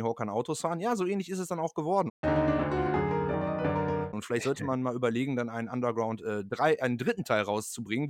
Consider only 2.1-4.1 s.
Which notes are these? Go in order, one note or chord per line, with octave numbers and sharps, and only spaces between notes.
D#2 D3 D#4
D#4
D4
D2 D3
F#4
F4
F#4
F#2 D3 G#4
A#4
F#2 D#3 D5
D5
D#5
B4
F#2 D3 D5
A#4
A#4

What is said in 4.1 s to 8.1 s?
Und vielleicht sollte man mal überlegen, dann einen Underground äh, 3, einen dritten Teil rauszubringen,